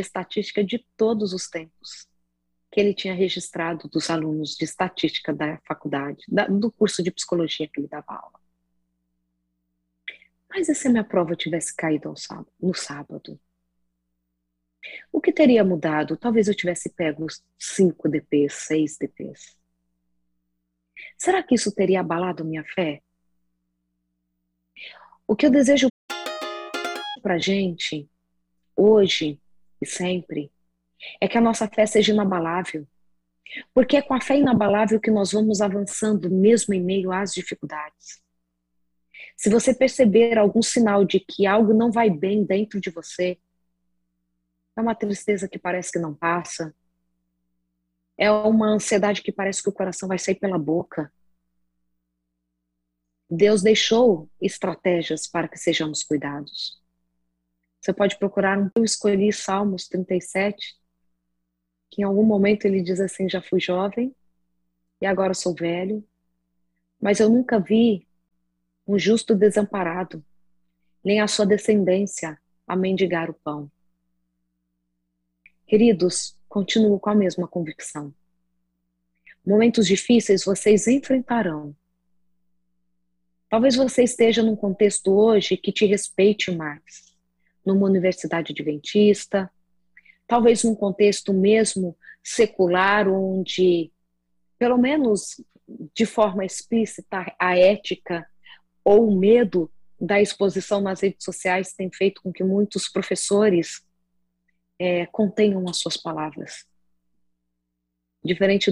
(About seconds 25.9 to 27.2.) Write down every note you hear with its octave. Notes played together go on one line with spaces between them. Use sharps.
F4 G#4 D#5 F5
D#5
F4 G#4 D5
F4 G#4 D5 F5
F5
G#5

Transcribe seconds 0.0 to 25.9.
estatística de todos os tempos que ele tinha registrado dos alunos de estatística da faculdade, da, do curso de psicologia que ele dava aula. Mas e se a minha prova tivesse caído sábado, no sábado? O que teria mudado? Talvez eu tivesse pego 5 DPs, 6 DPs. Será que isso teria abalado minha fé? O que eu desejo